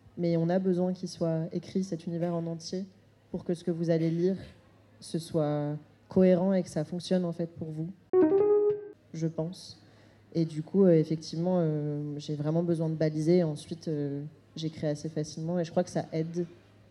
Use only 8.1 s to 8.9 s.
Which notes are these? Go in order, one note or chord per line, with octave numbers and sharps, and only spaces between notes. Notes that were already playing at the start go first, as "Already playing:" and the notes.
F#4
D#4
G4
G#4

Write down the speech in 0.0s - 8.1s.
mais on a besoin qu'il soit écrit, cet univers en entier, pour que ce que vous allez lire, ce soit cohérent et que ça fonctionne, en fait, pour vous,